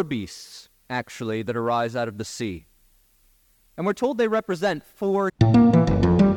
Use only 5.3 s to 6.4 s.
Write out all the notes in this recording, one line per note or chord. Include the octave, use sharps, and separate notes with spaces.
A2
A#3
E3
F#1
F2
G3